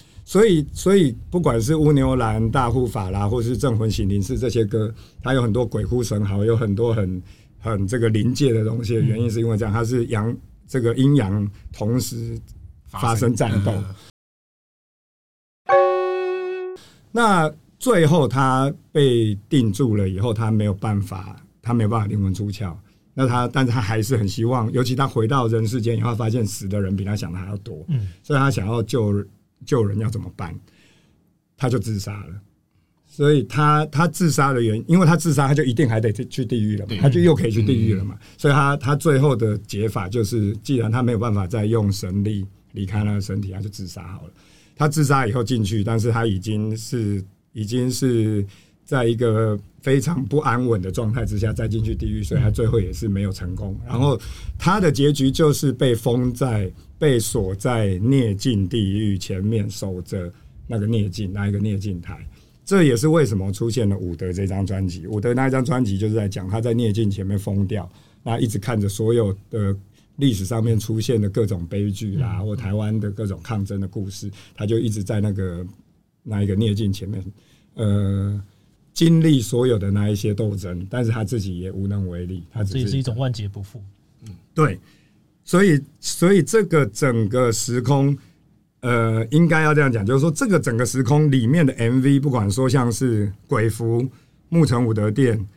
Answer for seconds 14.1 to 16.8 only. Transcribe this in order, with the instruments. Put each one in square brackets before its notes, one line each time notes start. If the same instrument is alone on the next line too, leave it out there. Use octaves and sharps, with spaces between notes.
[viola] F#4 [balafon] B4 C#5 [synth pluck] G5 C#6